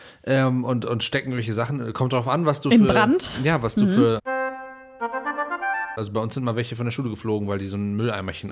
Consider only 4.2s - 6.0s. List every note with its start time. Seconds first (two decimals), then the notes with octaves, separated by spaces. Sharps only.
4.26 C4 C5
5.01 A#3 A#4
5.13 C4 C5
5.25 D4 D5
5.37 D4 D5
5.50 F4 F5
5.62 G5
5.73 A5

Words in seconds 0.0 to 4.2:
ähm, und, und stecken welche Sachen. Kommt drauf an, was du In für. Brand? Mhm. Ja, was du für.